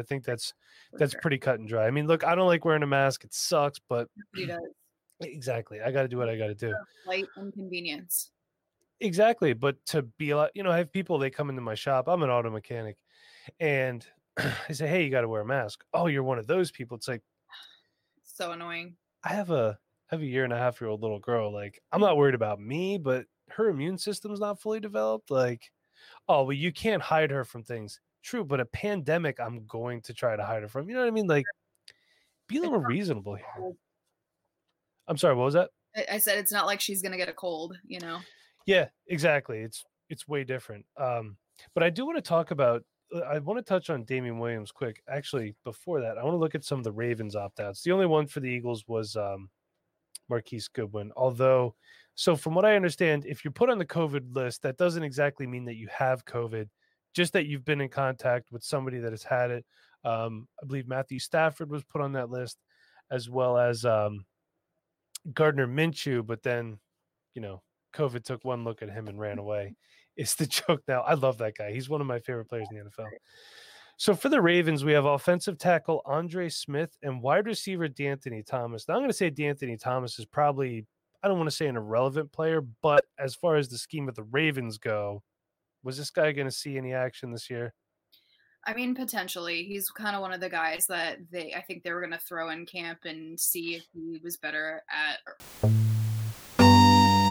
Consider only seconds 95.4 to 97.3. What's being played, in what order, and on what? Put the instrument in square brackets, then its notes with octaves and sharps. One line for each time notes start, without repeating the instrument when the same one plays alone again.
[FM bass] A2
[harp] G2 [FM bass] B3 [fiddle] A#5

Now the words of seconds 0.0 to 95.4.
I think that's for that's sure. pretty cut and dry. I mean, look, I don't like wearing a mask. It sucks, but exactly, I got to do what I got to do. Light inconvenience. Exactly, but to be a lot, you know, I have people they come into my shop. I'm an auto mechanic, and I say, "Hey, you got to wear a mask." Oh, you're one of those people. It's like So annoying. I have a I have a year and a half year old little girl. Like I'm not worried about me, but her immune system's not fully developed. Like, oh, well, you can't hide her from things. True, but a pandemic, I'm going to try to hide her from. You know what I mean? Like, be a little reasonable here. I'm sorry. What was that? I, said it's not like she's going to get a cold, you know. Yeah, exactly. It's it's way different. Um, but I do want to talk about. uh, I want to touch on Damien Williams quick. Actually, before that, I want to look at some of the Ravens opt outs. The only one for the Eagles was um, Marquise Goodwin. Although, so from what I understand, if you're put on the COVID list, that doesn't exactly mean that you have COVID, just that you've been in contact with somebody that has had it. Um, I believe Matthew Stafford was put on that list, as well as um, Gardner Minshew. But then, you know, COVID took one look at him and ran away. It's the joke now. I love that guy. He's one of my favorite players in the NFL. So for the Ravens, we have offensive tackle Andre Smith and wide receiver De'Anthony Thomas. Now I'm going to say De'Anthony Thomas is probably I don't want to say an irrelevant player, but as far as the scheme of the Ravens go, was this guy going to see any action this year? I mean, potentially. He's kind of one of the guys that they I think they were going to throw in camp and see if he was better at